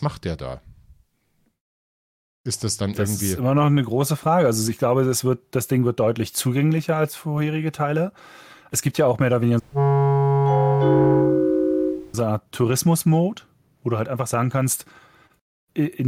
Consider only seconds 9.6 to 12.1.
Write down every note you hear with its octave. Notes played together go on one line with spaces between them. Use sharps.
C#3
C5 F#5 G#5
D#4 F#4 C5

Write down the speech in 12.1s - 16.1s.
so eine Art Tourismus-Mode, wo du halt einfach sagen kannst, in